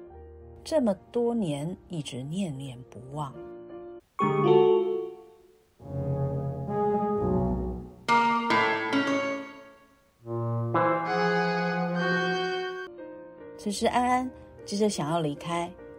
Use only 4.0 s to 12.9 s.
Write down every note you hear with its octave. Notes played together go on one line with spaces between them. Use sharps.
D3 G#3 G4 C#6
F4 F#4 A4
F1 C#3
G#3
F1 B1
A#3
A2
C#4
C#5
A#2
E3 E4 C5
F3 G#4 F#5
F#4 G6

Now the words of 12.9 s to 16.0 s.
此时，安安急着想要离开。